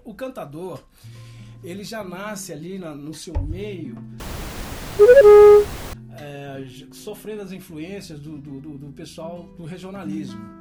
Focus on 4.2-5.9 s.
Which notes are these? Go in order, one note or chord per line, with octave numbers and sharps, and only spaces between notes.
G#4
B4
C#5
G#4